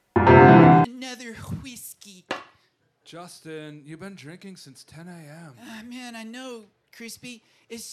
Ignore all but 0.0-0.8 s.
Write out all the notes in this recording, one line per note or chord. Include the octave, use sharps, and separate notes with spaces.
A#2
C3
D3
E3
D3